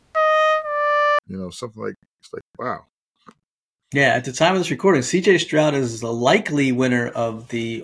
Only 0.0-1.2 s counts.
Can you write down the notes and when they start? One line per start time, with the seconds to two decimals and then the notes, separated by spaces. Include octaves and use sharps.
0.16 D#5
0.64 D5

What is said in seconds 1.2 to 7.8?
You know, something like it's like wow. Yeah, at the time of this recording, CJ Stroud is the likely winner of the